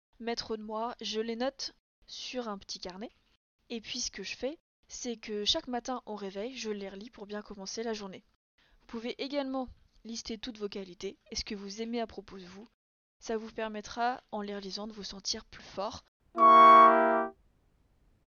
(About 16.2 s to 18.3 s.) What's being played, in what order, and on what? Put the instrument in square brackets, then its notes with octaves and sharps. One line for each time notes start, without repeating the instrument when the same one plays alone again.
[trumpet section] A#3 E4 G4 C#6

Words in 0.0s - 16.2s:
maître de moi, je les note sur un petit carnet. Et puis ce que je fais, c'est que chaque matin au réveil, je les relis pour bien commencer la journée. Vous pouvez également Listez toutes vos qualités et ce que vous aimez à propos de vous. Ça vous permettra, en les relisant, de vous sentir plus fort.